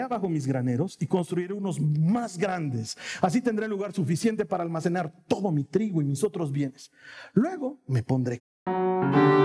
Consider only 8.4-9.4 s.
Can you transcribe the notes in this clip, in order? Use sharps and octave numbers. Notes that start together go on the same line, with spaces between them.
F#3
C#3
D3 G4